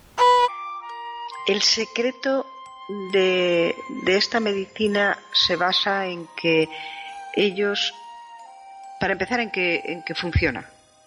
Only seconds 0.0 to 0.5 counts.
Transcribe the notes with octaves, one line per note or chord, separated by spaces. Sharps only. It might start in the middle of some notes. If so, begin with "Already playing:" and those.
B4